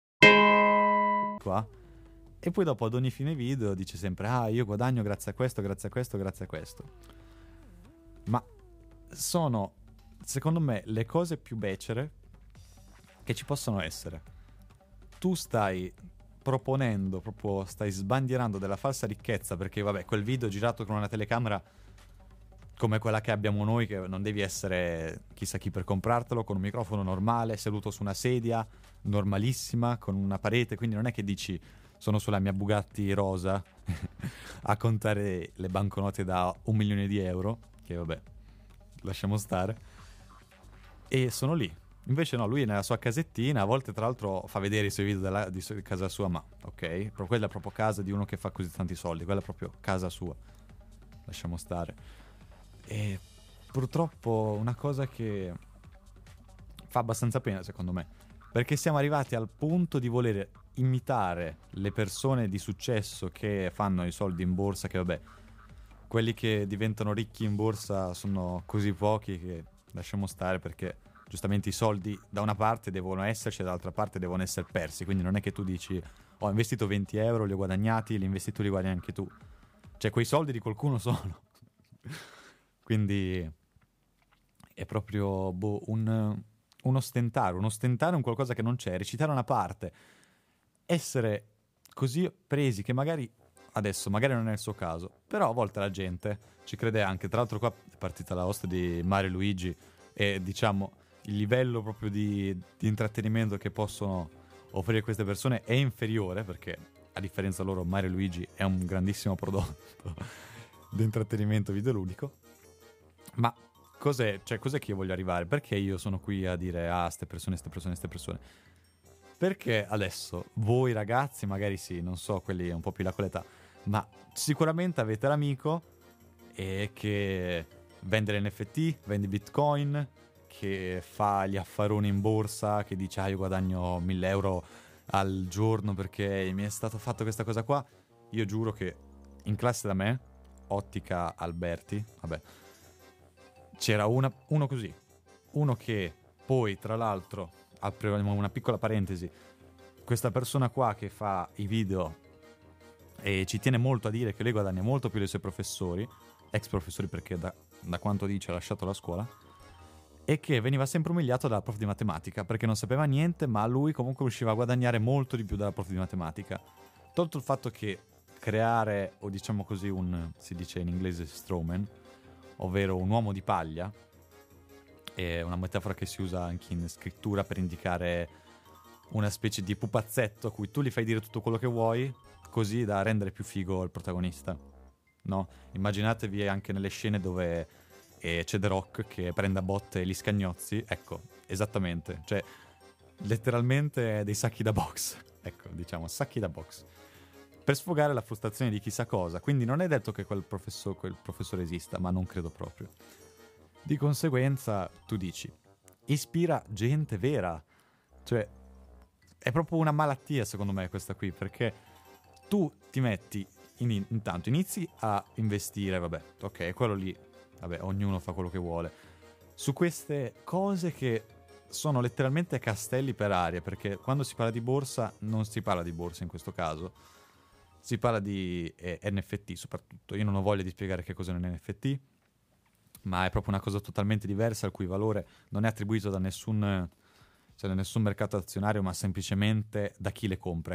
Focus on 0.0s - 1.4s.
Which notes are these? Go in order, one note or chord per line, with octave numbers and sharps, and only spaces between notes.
G#3 C5 B5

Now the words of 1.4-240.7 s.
qua. E poi dopo ad ogni fine video dice sempre, ah, io guadagno grazie a questo, grazie a questo, grazie a questo. Ma sono, secondo me, le cose più becere che ci possono essere. Tu stai proponendo, proprio stai sbandierando della falsa ricchezza perché, vabbè, quel video girato con una telecamera come quella che abbiamo noi, che non devi essere chissà chi per comprartelo, con un microfono normale, seduto su una sedia normalissima, con una parete, quindi non è che dici sono sulla mia Bugatti rosa a contare le banconote da un milione di euro, che vabbè, lasciamo stare, e sono lì. Invece no, lui è nella sua casettina, a volte tra l'altro fa vedere i suoi video della, di casa sua, ma ok, quella è proprio casa di uno che fa così tanti soldi, quella è proprio casa sua. Lasciamo stare. E purtroppo una cosa che fa abbastanza pena secondo me, perché siamo arrivati al punto di voler imitare le persone di successo che fanno i soldi in borsa, che vabbè, quelli che diventano ricchi in borsa sono così pochi che lasciamo stare perché giustamente i soldi da una parte devono esserci e dall'altra parte devono essere persi, quindi non è che tu dici ho investito 20 euro, li ho guadagnati, li investi tu, li guadagni anche tu. Cioè quei soldi di qualcuno sono. Quindi è proprio boh, un, un ostentare, un ostentare un qualcosa che non c'è, recitare una parte, essere così presi che magari adesso magari non è il suo caso, però a volte la gente ci crede anche. Tra l'altro qua è partita la host di Mario e Luigi e diciamo il livello proprio di, di intrattenimento che possono offrire queste persone è inferiore perché a differenza loro Mario e Luigi è un grandissimo prodotto di intrattenimento videoludico. Ma cos'è, cioè, cos'è che io voglio arrivare? Perché io sono qui a dire ah, ste persone, ste persone, ste persone? Perché adesso voi ragazzi, magari sì, non so, quelli un po' più là con l'età, ma sicuramente avete l'amico eh, che vende l'NFT, vende Bitcoin, che fa gli affaroni in borsa, che dice ah io guadagno 1000 euro al giorno perché mi è stato fatto questa cosa qua. Io giuro che in classe da me, Ottica Alberti, vabbè, c'era una- uno così, uno che poi tra l'altro, apriamo una piccola parentesi, questa persona qua che fa i video e ci tiene molto a dire che lui guadagna molto più dei suoi professori, ex professori perché da, da quanto dice ha lasciato la scuola, e che veniva sempre umiliato dalla prof di matematica perché non sapeva niente, ma lui comunque riusciva a guadagnare molto di più dalla prof di matematica. Tolto il fatto che creare, o diciamo così, un, si dice in inglese strawman, ovvero un uomo di paglia, è una metafora che si usa anche in scrittura per indicare una specie di pupazzetto a cui tu gli fai dire tutto quello che vuoi, così da rendere più figo il protagonista. No? Immaginatevi anche nelle scene dove eh, c'è The Rock che prende a botte gli scagnozzi. Ecco, esattamente. Cioè, letteralmente dei sacchi da box. Ecco, diciamo, sacchi da box. Per sfogare la frustrazione di chissà cosa. Quindi non è detto che quel, professor- quel professore esista, ma non credo proprio. Di conseguenza, tu dici, ispira gente vera. Cioè, è proprio una malattia secondo me questa qui, perché tu ti metti, in- intanto inizi a investire, vabbè, ok, quello lì, vabbè, ognuno fa quello che vuole, su queste cose che sono letteralmente castelli per aria, perché quando si parla di borsa non si parla di borsa in questo caso, si parla di eh, NFT soprattutto. Io non ho voglia di spiegare che cos'è un NFT, ma è proprio una cosa totalmente diversa, il cui valore non è attribuito da nessun, cioè da nessun mercato azionario, ma semplicemente da chi le compra.